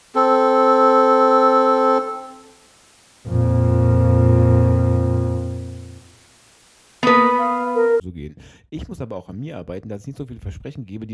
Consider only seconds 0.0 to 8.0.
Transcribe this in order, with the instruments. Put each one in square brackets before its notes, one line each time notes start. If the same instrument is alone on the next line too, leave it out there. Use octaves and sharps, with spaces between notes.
[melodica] C4 A4
[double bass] F2 A#2
[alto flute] A#3 [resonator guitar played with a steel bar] B3 B4
[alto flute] F5
A#4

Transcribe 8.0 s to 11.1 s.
zu gehen. Ich muss aber auch an mir arbeiten, dass ich nicht so viele Versprechen gebe, die